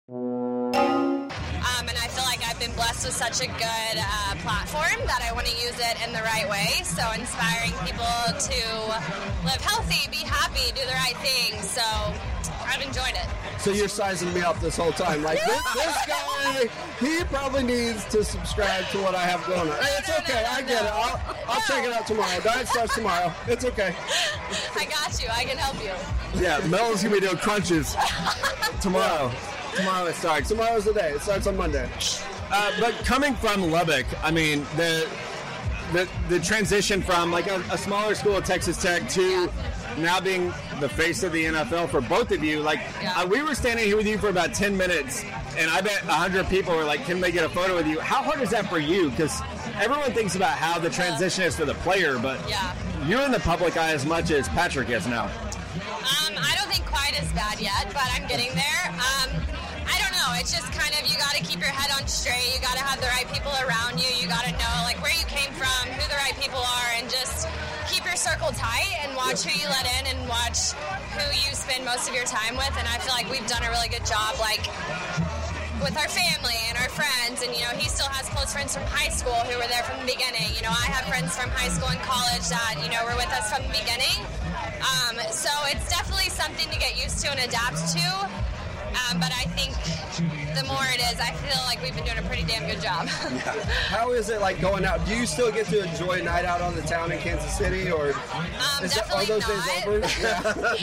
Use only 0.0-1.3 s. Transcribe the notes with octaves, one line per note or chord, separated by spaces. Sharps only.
B2
C#4 F4 G5 G#5 D#6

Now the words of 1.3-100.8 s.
Um, and I feel like I've been blessed with such a good uh, platform that I want to use it in the right way. So inspiring people to live healthy, be happy, do the right thing. So I've enjoyed it. So you're sizing me up this whole time, like this, this guy. He probably needs to subscribe to what I have going on. Hey, it's okay. I get it. I'll, I'll check it out tomorrow. Diet starts tomorrow. It's okay. I got you. I can help you. Yeah, Mel's gonna be doing crunches tomorrow. Tomorrow it starts. Tomorrow's the day. It starts on Monday. Uh, but coming from Lubbock, I mean the the the transition from like a, a smaller school at Texas Tech to now being the face of the NFL for both of you. Like Yeah. uh, we were standing here with you for about ten minutes, and I bet hundred people were like, "Can they get a photo with you?" How hard is that for you? Because everyone thinks about how the transition is for the player, but Yeah. you're in the public eye as much as Patrick is now. Um, I don't think quite as bad yet, but I'm getting there. It's just kind of you got to keep your head on straight. You got to have the right people around you. You got to know like where you came from, who the right people are, and just keep your circle tight and watch who you let in and watch who you spend most of your time with. And I feel like we've done a really good job. Like with our family and our friends and you know he still has close friends from high school who were there from the beginning you know i have friends from high school and college that you know were with us from the beginning um, so it's definitely something to get used to and adapt to um, but i think the more it is i feel like we've been doing a pretty damn good job How is it like going out? Do you still get to enjoy a night out on the town in Kansas City, or um, is that, are definitely those days over?